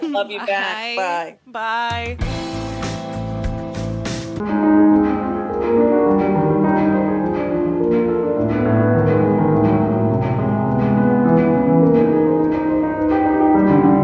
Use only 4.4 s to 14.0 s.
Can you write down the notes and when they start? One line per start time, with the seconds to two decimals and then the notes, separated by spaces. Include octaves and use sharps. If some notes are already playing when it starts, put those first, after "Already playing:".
Already playing: G#3
4.49 D#4
4.63 D#4
4.77 G#4
4.91 C4
5.06 C4
5.20 F4
5.35 G#4
5.49 A#4
5.63 A#3
5.77 D4
5.92 F#4
6.06 G3
6.21 G3
6.35 D#3
6.50 G3
6.64 D#4
6.79 D#4
6.94 C5
7.08 G#4
7.21 F3
7.35 D4
7.51 F3
7.65 F3
7.80 A#3
7.94 F4
8.08 A4
8.23 D4
8.36 A2
8.51 B3
8.65 A2
8.80 B3
8.94 D#3
9.09 G#3
9.23 G#3
9.38 D#3
9.52 A2
9.66 F#3
9.81 A2
9.96 A2
10.10 C3
10.24 C3
10.38 G#3
10.53 C3
10.66 B3
10.81 G#3
10.96 B3
11.11 B3
11.24 E3
11.39 E3
11.54 C#3
11.68 E3
11.82 A#3
11.97 D#4
12.10 G#4
12.26 C5
12.39 D#4
12.55 D#4
12.69 C5
12.83 D#4
12.98 B4
13.11 G4
13.25 D#4
13.40 G4
13.55 G3
13.69 D3
13.84 D3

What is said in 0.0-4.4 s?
Love you back. Bye. Bye. Bye.